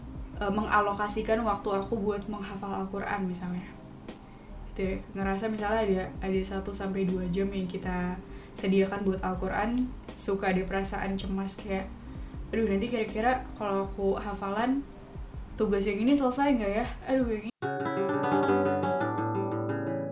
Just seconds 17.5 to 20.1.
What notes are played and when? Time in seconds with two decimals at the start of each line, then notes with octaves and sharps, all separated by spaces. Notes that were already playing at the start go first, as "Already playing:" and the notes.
17.62 C#3 F#4
17.80 C#3
17.85 E4
17.97 G3
18.09 C#3 D4
18.23 B3
18.32 G2 C#4
18.43 C#4
18.48 G2 B3
18.65 D3 B3
18.82 F#3 C#4
19.00 A2 D4
19.18 A2
19.35 G3
19.51 A2
19.69 C#3
19.87 E3